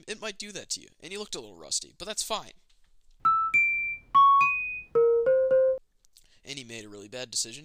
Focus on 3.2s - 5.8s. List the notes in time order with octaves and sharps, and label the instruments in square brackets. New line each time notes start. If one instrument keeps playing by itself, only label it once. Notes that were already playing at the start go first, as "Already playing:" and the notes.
[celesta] E6
D7
C#6
D#7
A#4
C5
C5